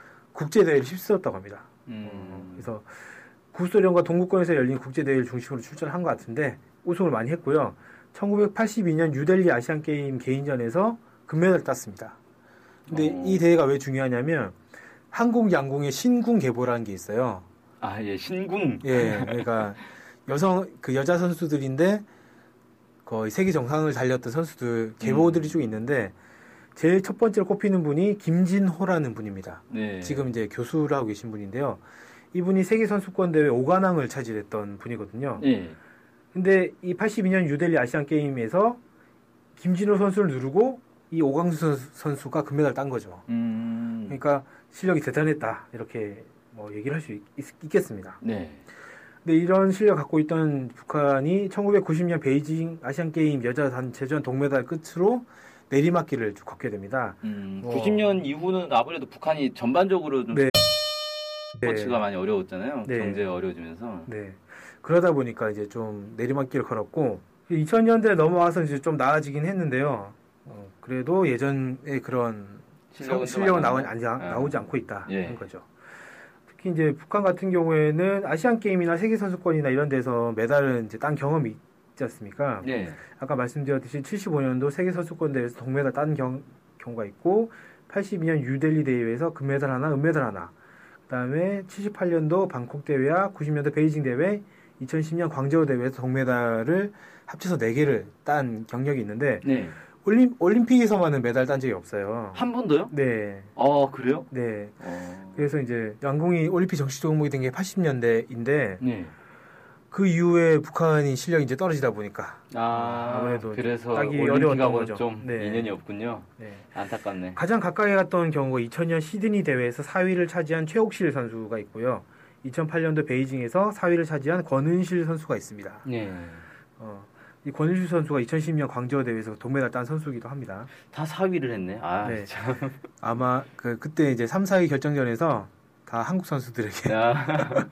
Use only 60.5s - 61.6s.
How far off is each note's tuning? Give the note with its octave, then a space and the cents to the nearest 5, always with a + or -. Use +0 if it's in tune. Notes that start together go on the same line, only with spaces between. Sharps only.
D#5 -45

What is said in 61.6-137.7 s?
스포츠가 많이 어려웠잖아요. 네. 경제가 어려워지면서. 네. 그러다 보니까 이제 좀 내리막길을 걸었고 2000년대 넘어와서 이제 좀 나아지긴 했는데요. 어, 그래도 예전의 그런 실력은 성- 실력은 좀 나오, 나오나? 나오지 않고 있다. 예. 는 거죠. 특히 이제 북한 같은 경우에는 아시안 게임이나 세계 선수권이나 이런 데서 메달은 이제 딴 경험이 있지 않습니까? 네. 아까 말씀드렸듯이 75년도 세계 선수권 대회에서 동메달 딴 경, 경우가 있고 82년 유델리 대회에서 금메달 하나, 은메달 하나. 그다음에 78년도 방콕 대회와 90년도 베이징 대회, 2010년 광저우 대회에서 동메달을 합쳐서 4개를 딴 경력이 있는데 네. 올림, 올림픽에서만은 메달 딴 적이 없어요. 한 번도요? 네. 아, 그래요? 네. 어. 그래서 이제 양궁이 올림픽 정식 종목이 된 게 80년대인데 네. 그 이후에 북한이 실력이 이제 떨어지다 보니까 아, 아무래도 그래서 올림픽하고 어려웠던 거죠. 좀 네. 인연이 없군요. 네. 안타깝네. 가장 가까이 갔던 경우가 2000년 시드니 대회에서 4위를 차지한 최옥실 선수가 있고요. 2008년도 베이징에서 4위를 차지한 권은실 선수가 있습니다. 네. 어, 이 권은실 선수가 2010년 광저우 대회에서 동메달 딴 선수이기도 합니다. 다 4위를 했네. 아, 네. 참. 아마 그 그때 이제 3, 4위 결정전에서 다 한국 선수들에게 아,